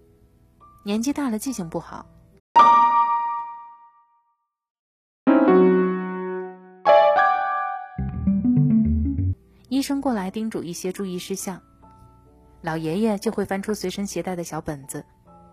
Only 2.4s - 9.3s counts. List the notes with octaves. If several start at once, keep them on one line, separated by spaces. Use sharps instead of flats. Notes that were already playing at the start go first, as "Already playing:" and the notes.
A#5 D6
C4 C#4 D#4 E4
F#3 F#4
D5 E5 G#5 C#6
F#5 G5 D6 G#6
C2
D#1
G3
B3
D3
A3
D#2
C#4
F#2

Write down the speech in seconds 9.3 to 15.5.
医生过来叮嘱一些注意事项，老爷爷就会翻出随身携带的小本子，